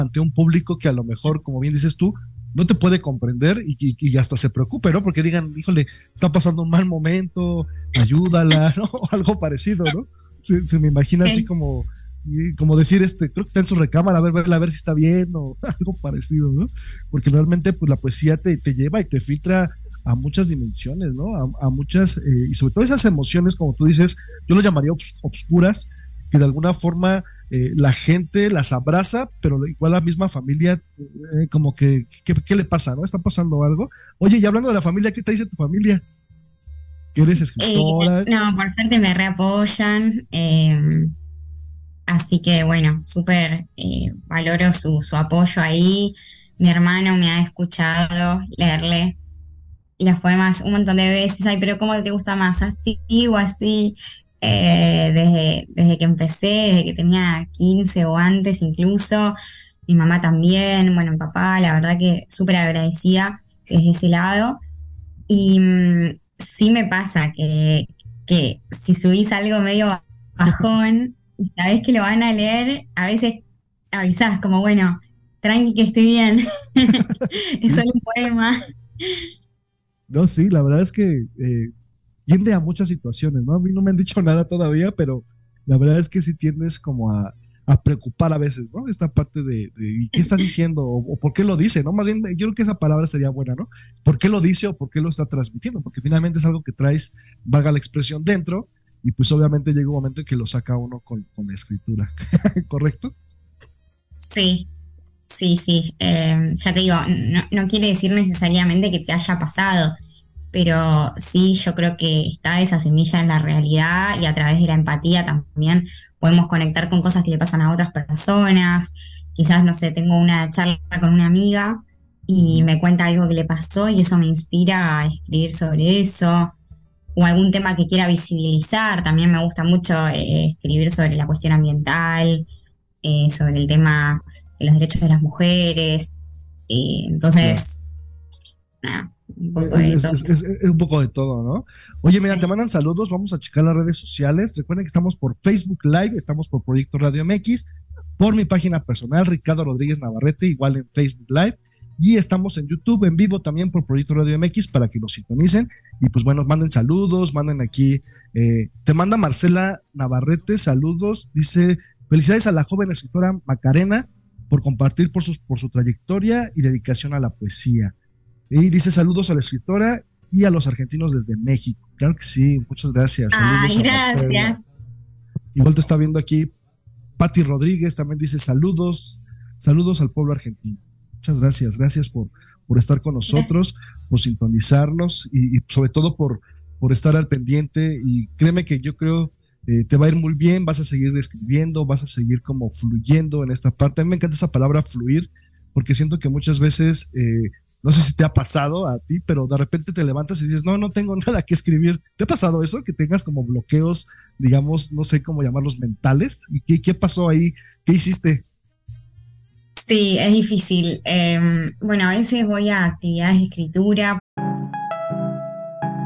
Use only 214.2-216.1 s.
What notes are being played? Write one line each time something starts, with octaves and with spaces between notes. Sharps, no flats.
C#3 E3 G3 G#5
G#5
E5
C#3 E3 G3
C#3 E3 G3 G#5